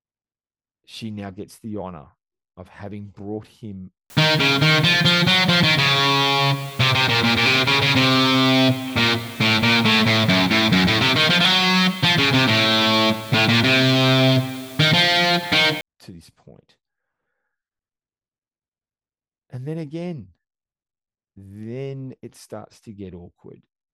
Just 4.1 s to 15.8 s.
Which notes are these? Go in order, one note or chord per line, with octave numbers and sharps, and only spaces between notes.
D#3
C#3
D#3
F3
F3
F#3
F3
D#3
C#3
C3
C3
A#2
A#2
A#2
C3
C#3
C#3
C3
A#2
A2
A#2
A2
A2
F#2
A2
F#2
A2
C3
D#3
F3
F3
F#3
F3
C#3
C3
A2
A2
A#2
C3
D#3
F3
D#3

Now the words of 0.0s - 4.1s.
She now gets the honor of having brought him